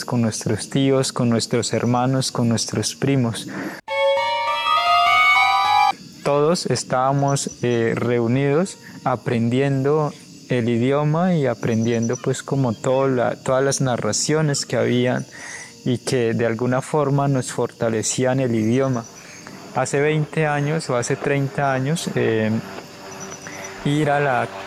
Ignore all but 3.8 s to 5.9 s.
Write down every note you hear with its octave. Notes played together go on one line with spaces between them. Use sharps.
C#5 A5
D5 A#5
E5 D6
D#6
F5
D#6
F#5 D6
G5 B5
G#5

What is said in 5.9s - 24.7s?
Todos estábamos eh, reunidos aprendiendo el idioma y aprendiendo pues como todas las narraciones que habían y que de alguna forma nos fortalecían el idioma. Hace 20 años o hace 30 años eh, ir, a